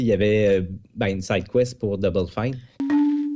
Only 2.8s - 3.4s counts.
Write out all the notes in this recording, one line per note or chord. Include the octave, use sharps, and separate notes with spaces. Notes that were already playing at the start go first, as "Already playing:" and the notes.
Already playing: C#4
D4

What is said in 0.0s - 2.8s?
Il y avait euh, ben, une side quest pour Double Fine.